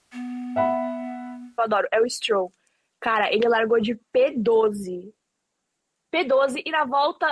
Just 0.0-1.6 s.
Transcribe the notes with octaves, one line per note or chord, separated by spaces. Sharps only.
B3
E5 F#5 B5